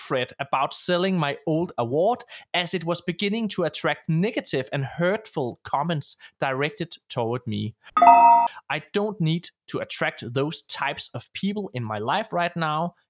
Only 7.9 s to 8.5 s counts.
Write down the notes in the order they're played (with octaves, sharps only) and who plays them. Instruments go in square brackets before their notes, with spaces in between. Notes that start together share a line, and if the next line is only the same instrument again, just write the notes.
[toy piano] D#6
F5
A#5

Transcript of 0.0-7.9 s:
thread about selling my old award, as it was beginning to attract negative and hurtful comments directed toward me.